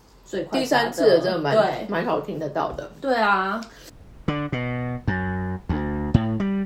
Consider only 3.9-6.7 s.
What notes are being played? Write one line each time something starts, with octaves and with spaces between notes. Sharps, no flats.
D3
B2
F#2
D2
A2
G3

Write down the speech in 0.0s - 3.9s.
最快。第三次的真的蛮蛮好听得到的。对啊，